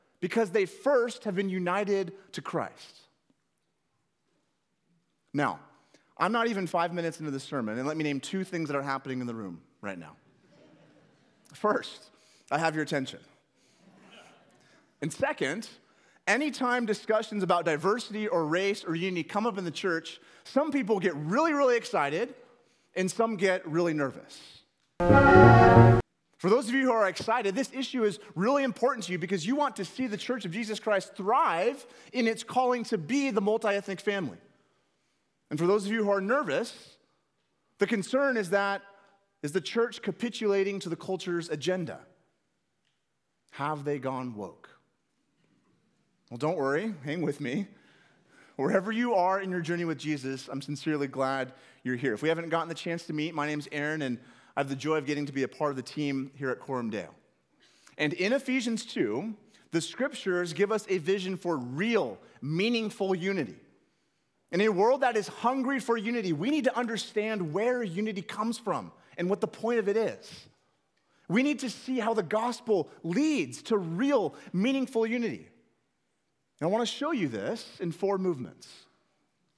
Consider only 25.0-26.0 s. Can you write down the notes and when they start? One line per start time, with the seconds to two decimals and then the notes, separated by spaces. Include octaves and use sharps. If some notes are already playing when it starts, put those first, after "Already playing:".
Already playing: F3
25.09 G#2 C#4
25.26 F#4
25.35 G#2
25.43 A#2 A#3
25.59 F#3
25.76 A#2